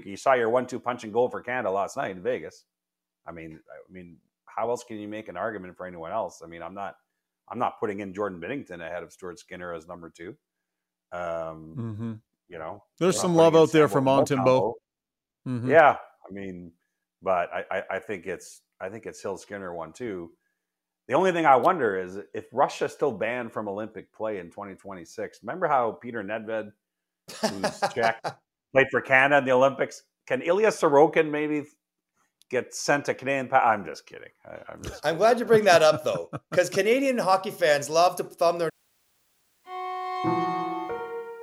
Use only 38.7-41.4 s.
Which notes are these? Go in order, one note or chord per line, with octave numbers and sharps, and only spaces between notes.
F#4 C6
E3 F3
A#4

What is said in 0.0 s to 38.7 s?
You saw your one-two punch and goal for Canada last night in Vegas. I mean, I mean, how else can you make an argument for anyone else? I mean, I'm not, I'm not putting in Jordan Binnington ahead of Stuart Skinner as number two. Um, hmm You know, There's some love out there for Montembeault. Mhm. Yeah, I mean, but I, I, I think it's I think it's Hill Skinner one too. The only thing I wonder is if Russia's still banned from Olympic play in 2026. Remember how Peter Nedved, who's Czech, played for Canada in the Olympics? Can Ilya Sorokin maybe get sent to Canadian? Pa- I'm just kidding. I, I'm just. I'm glad you bring that up though, because Canadian hockey fans love to thumb their